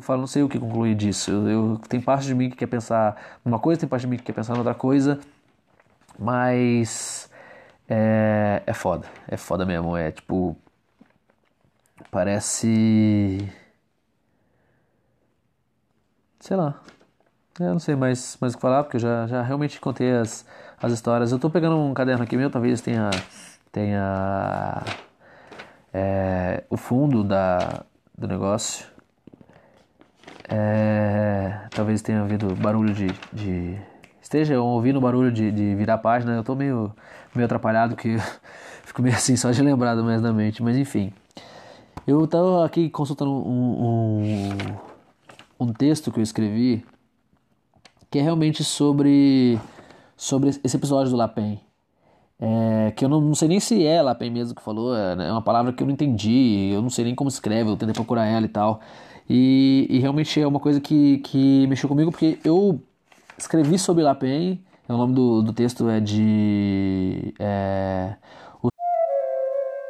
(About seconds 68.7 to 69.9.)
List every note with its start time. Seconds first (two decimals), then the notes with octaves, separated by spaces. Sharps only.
68.79 F5
68.94 E5
69.07 C#5
69.20 C5
69.50 C#5
69.62 C5